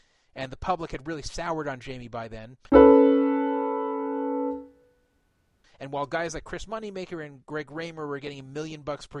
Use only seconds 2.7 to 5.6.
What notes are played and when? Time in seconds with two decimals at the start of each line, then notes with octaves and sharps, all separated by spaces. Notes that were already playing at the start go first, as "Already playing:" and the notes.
2.72 C#4 A4 B4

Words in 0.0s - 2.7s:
and the public had really soured on Jamie by then.